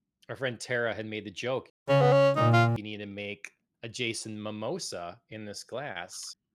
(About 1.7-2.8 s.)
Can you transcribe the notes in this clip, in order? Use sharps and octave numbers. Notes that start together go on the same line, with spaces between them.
C#3 C#4
B3
C#4
A#2 D#4
F4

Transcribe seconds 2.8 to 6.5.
You need to make a Jason mimosa in this glass.